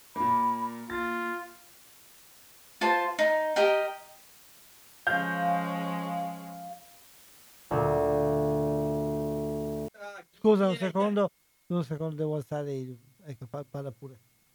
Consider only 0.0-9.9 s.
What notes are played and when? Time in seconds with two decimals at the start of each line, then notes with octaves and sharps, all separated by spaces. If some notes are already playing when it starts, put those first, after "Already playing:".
0.16 A#2 A#3 B5
0.90 A#3 F4 A6
2.81 F4 C5 A5
3.19 D#4
3.56 G4 A#4 D#5 G5
5.07 F3 G#3 C#4 F5 G6
7.71 D2 A#2